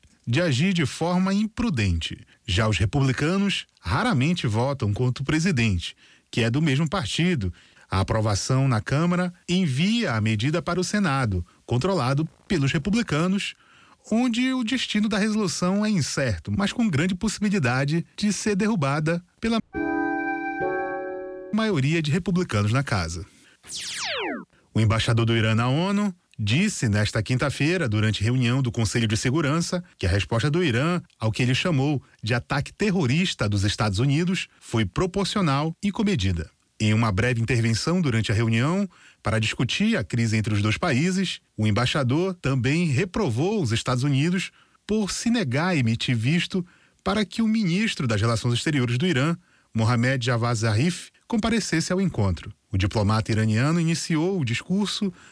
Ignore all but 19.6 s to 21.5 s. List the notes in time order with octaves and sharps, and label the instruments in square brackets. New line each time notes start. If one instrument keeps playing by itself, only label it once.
[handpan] D4 E4 G#4 [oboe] G5
[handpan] F#4 A4 C#5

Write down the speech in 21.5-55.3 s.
maioria de republicanos na casa. O embaixador do Irã na ONU disse nesta quinta-feira, durante reunião do Conselho de Segurança, que a resposta do Irã ao que ele chamou de ataque terrorista dos Estados Unidos foi proporcional e comedida. Em uma breve intervenção durante a reunião, para discutir a crise entre os dois países, o embaixador também reprovou os Estados Unidos por se negar a emitir visto para que o ministro das Relações Exteriores do Irã, Mohamed Javad Zarif, comparecesse ao encontro. O diplomata iraniano iniciou o discurso